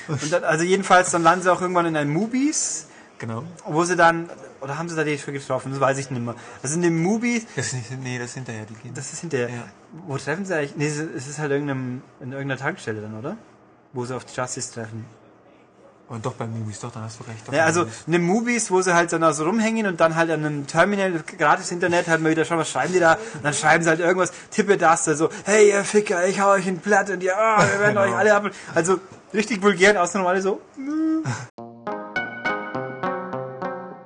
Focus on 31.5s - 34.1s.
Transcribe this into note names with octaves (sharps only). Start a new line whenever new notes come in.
A#2
G#3 C4 D#4
A#2 F#5
G#3 C4 D#4 F#5
C3
F#3 C4
C3
F#3 C4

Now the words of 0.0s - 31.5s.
Und dann, also jedenfalls, dann landen sie auch irgendwann in einem Movies, Genau. wo sie dann, oder haben sie da die schon getroffen? Das weiß ich nicht mehr. Also in dem Movies, Das ist nicht, nee, das ist hinterher, die gehen. das ist hinterher. Ja. Wo treffen sie eigentlich? Nee, es ist halt irgendeinem, in irgendeiner Tankstelle dann, oder? Wo sie auf Justice treffen. Und doch bei Movies, doch, dann hast du recht. Doch Ja, also den Movies, wo sie halt dann so rumhängen und dann halt an einem Terminal, gratis Internet, halt mal wieder schauen, was schreiben die da? Und dann schreiben sie halt irgendwas, tippe das, da so, hey ihr Ficker, ich hau euch in Platt und ja, ah, wir werden euch alle ab. Also richtig vulgär, außer normal so, mm,